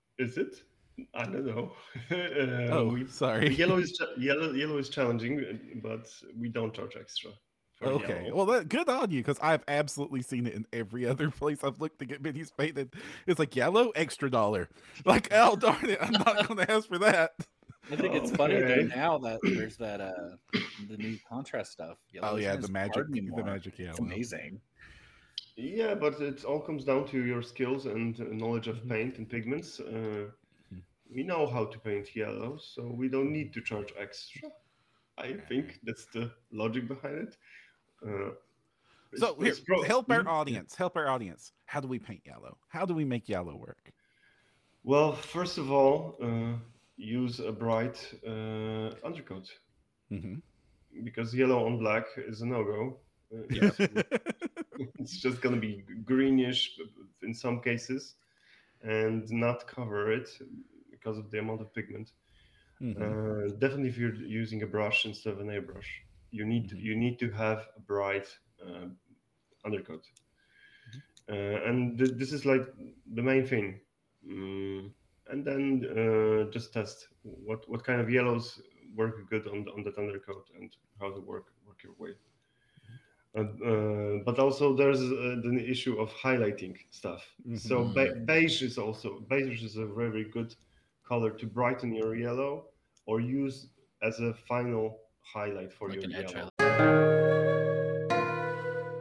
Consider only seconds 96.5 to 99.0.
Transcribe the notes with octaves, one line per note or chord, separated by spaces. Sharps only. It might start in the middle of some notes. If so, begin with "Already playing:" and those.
A#2 G#4 C#5
D#3
F4 B4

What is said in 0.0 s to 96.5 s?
is it? I don't know. uh, Oh, we- sorry. yellow is cha- yellow. Yellow is challenging, but we don't charge extra. Okay, yellow. well, that, good on you because I've absolutely seen it in every other place I've looked to get minis painted. It's like yellow, extra dollar. Like, oh darn it, I'm not going to ask for that. I think it's funny though now that there's that uh the new contrast stuff. Yellow Oh yeah, the magic, hard the magic yellow. It's amazing. Yeah, but it all comes down to your skills and uh, knowledge Mm-hmm. of paint and pigments. Uh, we know how to paint yellow, so we don't need to charge extra. I think that's the logic behind it. Uh, So here, pro- help our Mhm. audience. Help our audience. How do we paint yellow? How do we make yellow work? Well, first of all, uh, use a bright uh, undercoat hmm because yellow on black is a no-go. Uh, it's, it's just going to be greenish in some cases and not cover it because of the amount of pigment. Mhm. Uh, definitely, if you're using a brush instead of an airbrush, you need to, you need to have a bright uh, undercoat, uh, and th- this is like the main thing. Mm, and then uh, just test what what kind of yellows work good on on that undercoat and how to work work your way. Uh, uh, but also there's uh, the issue of highlighting stuff. So be- beige is also beige is a very good color to brighten your yellow or use as a final highlight for Like your an edge yellow.